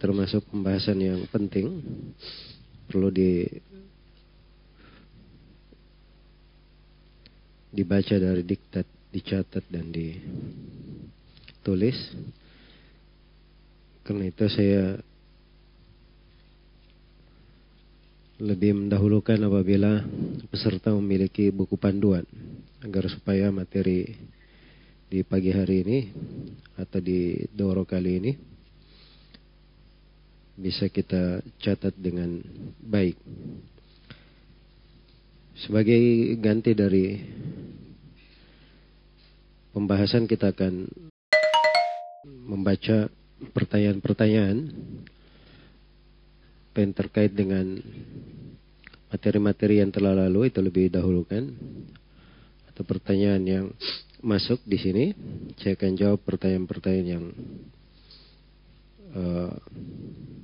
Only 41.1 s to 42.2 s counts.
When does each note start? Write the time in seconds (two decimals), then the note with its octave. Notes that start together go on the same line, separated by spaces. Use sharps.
41.33 D#5
41.43 D#5
41.54 A#5
41.64 D#5
41.75 F5